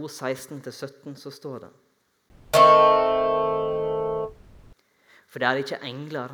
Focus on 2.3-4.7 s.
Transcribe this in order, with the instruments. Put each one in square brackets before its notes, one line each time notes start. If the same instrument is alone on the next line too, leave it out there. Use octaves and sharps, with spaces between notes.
[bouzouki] D#3 A3 C4